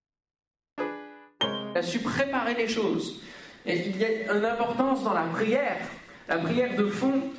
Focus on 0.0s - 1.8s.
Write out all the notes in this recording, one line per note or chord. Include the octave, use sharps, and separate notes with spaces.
D4 G#4 B4
C3 G#3 A#4 C5 C#5 G7